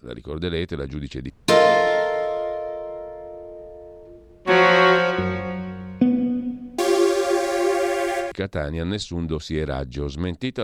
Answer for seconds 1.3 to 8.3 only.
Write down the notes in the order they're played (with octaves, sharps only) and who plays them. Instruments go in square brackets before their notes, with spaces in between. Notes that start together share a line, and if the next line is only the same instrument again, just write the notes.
[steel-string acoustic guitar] F4 A4 A#4 D#5 F5
[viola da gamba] F3 [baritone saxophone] F#3 [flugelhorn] F#4
[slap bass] F#2
B3
[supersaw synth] F4 G4 C#5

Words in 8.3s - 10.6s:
Catania, nessun dossieraggio, smentita